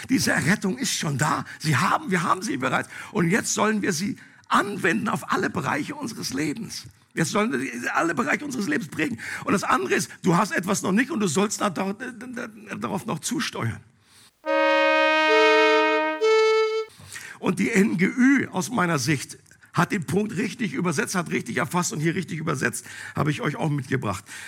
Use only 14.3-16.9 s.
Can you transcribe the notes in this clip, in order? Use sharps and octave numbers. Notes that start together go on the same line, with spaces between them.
D#4 C#5
A4
A4